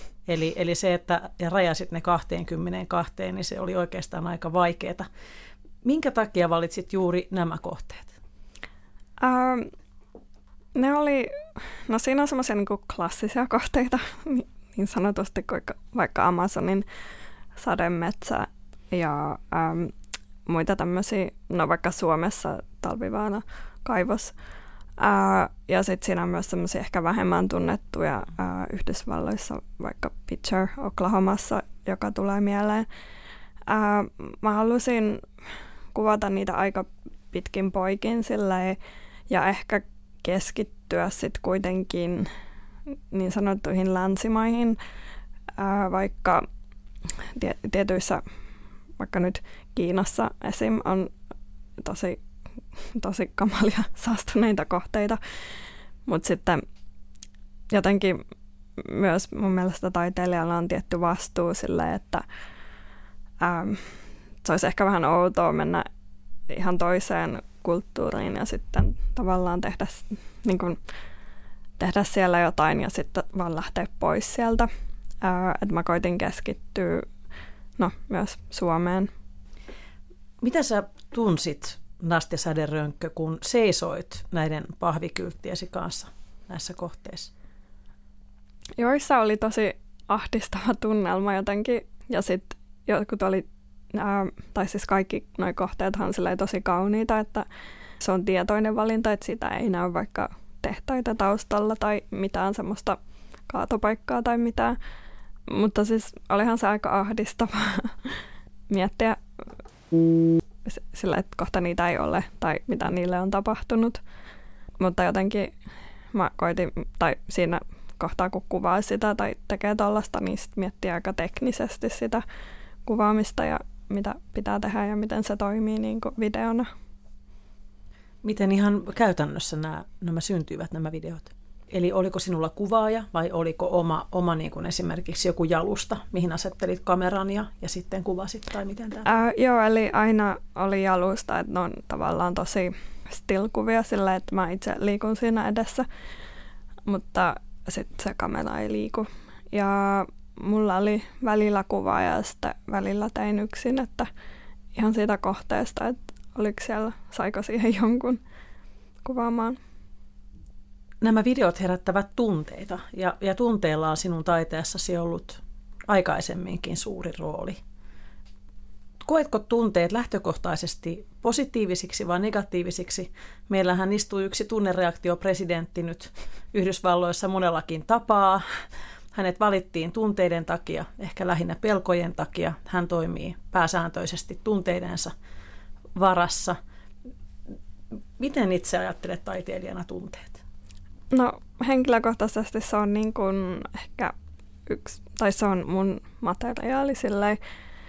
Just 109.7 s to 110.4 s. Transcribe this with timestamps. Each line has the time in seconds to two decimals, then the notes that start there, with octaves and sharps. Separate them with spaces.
109.93 E3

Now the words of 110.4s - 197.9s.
sillä, että kohta niitä ei ole tai mitä niille on tapahtunut. Mutta jotenkin mä koitin, tai siinä kohtaa kun kuvaa sitä tai tekee tuollaista, niin sit miettii aika teknisesti sitä kuvaamista ja mitä pitää tehdä ja miten se toimii niin kuin videona. Miten ihan käytännössä nämä, nämä syntyivät nämä videot? Eli oliko sinulla kuvaaja vai oliko oma, oma niin kuin esimerkiksi joku jalusta, mihin asettelit kameran ja, ja sitten kuvasit tai miten tämä? Ää, joo, eli aina oli jalusta, että ne on tavallaan tosi still-kuvia sillä, että mä itse liikun siinä edessä, mutta sitten se kamera ei liiku. Ja mulla oli välillä kuva ja sitten välillä tein yksin, että ihan siitä kohteesta, että oliko siellä, saiko siihen jonkun kuvaamaan. Nämä videot herättävät tunteita ja, ja tunteella on sinun taiteessasi ollut aikaisemminkin suuri rooli. Koetko tunteet lähtökohtaisesti positiivisiksi vai negatiivisiksi? Meillähän istuu yksi tunnereaktiopresidentti nyt Yhdysvalloissa monellakin tapaa. Hänet valittiin tunteiden takia, ehkä lähinnä pelkojen takia. Hän toimii pääsääntöisesti tunteidensa varassa. Miten itse ajattelet taiteilijana tunteet? No henkilökohtaisesti se on niin kuin ehkä yksi, tai se on mun materiaali silleen.